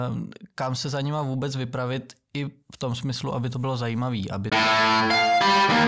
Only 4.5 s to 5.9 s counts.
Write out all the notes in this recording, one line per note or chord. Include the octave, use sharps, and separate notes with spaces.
A2
F5
G4 B5
D#2 A#3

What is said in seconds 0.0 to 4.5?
kam se za nima vůbec vypravit, i v tom smyslu, aby to bylo zajímavé, aby